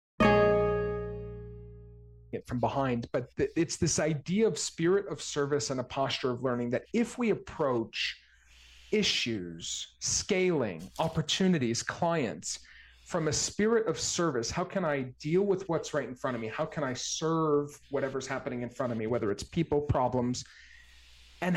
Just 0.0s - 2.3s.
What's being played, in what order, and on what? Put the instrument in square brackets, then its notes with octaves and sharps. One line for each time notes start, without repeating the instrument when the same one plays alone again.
[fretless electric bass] A#1 G#3 [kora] G#4 C#5 D#5